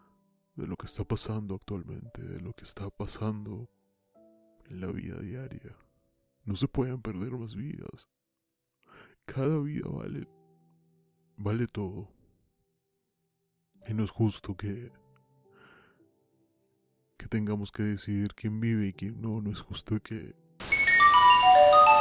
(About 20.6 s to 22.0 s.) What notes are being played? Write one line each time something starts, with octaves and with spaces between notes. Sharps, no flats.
C#7
A#6
D6
B5
F7
F#5
D5
D#6
A5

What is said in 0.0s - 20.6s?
de lo que está pasando actualmente, de lo que está pasando en la vida diaria. No se pueden perder más vidas. Cada vida vale vale todo. Y no es justo que que tengamos que decidir quién vive y quién no, no es justo que